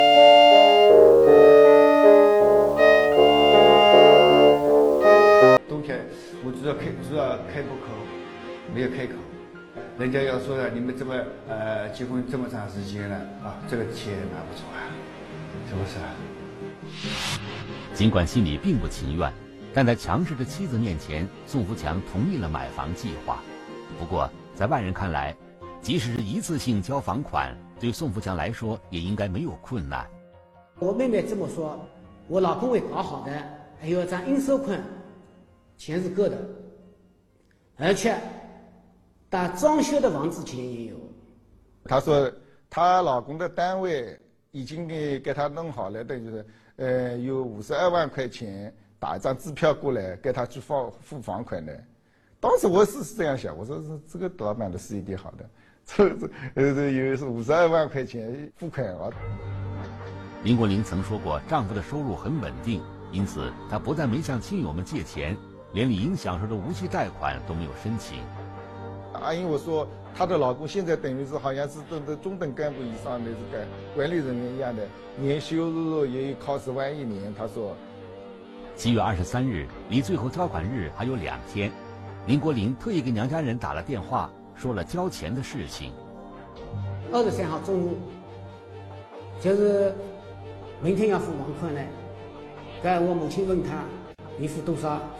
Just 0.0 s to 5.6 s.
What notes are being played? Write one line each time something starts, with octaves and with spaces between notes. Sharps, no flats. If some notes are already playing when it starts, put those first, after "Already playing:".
Already playing: D3 F5
D4
G#3
D#2
D3 D#5
D4
G#3
D2
D3 D#5
D2 F5
G#3
D2
D3
D2
G#3 D#5
C3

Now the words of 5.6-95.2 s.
冬天我主要开主要开不口，没有开口。人家要说了，你们这么呃结婚这么长时间了啊，这个钱拿不出啊，是不是？尽管心里并不情愿，但在强势的妻子面前，宋福强同意了买房计划。不过，在外人看来，即使是一次性交房款，对宋福强来说也应该没有困难。我妹妹这么说，我老公会搞好的，还有张应收款，钱是够的，而且。打装修的房子钱也有。她说，她老公的单位已经给给她弄好了，等于是，呃，有五十二万块钱，打一张支票过来给他去付付房款的。当时我是是这样想，我说是这个老板的是一点好的，这这呃这有是五十二万块钱付款啊。林国林曾说过，丈夫的收入很稳定，因此她不但没向亲友们借钱，连李英享受的无息贷款都没有申请。阿英，我说她的老公现在等于是好像是等的中等干部以上的这个管理人员一样的，年收入也有靠十万一年。他说，七月二十三日离最后交款日还有两天，林国林特意给娘家人打了电话，说了交钱的事情。二十三号中午，就是明天要付房款呢。该我母亲问他，你付多少？